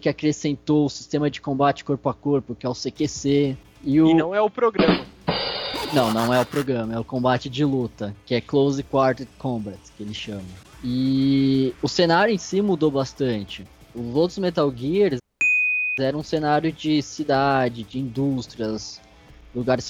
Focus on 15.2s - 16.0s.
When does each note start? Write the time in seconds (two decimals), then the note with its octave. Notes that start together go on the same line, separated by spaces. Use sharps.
15.41 D#7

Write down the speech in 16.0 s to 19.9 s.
eram um cenário de cidade, de indústrias, lugares